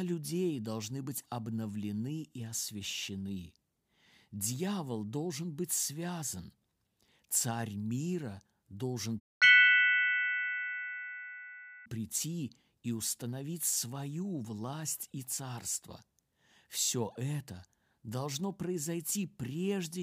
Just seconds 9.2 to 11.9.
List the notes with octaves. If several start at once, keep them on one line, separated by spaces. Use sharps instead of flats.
F#6 B6 C#7 E7 F#7 G7